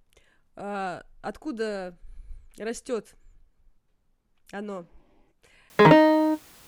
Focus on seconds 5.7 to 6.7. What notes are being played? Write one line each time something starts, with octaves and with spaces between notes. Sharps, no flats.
G#3
D#3
D#4